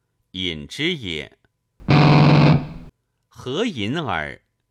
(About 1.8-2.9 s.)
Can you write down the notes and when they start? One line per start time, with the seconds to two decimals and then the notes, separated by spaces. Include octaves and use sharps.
1.89 E2 D3